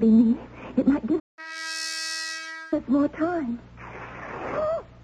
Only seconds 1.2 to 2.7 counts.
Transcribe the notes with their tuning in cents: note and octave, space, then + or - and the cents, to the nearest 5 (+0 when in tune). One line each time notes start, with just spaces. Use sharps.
E4 -40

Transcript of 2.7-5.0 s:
us more time. Oh,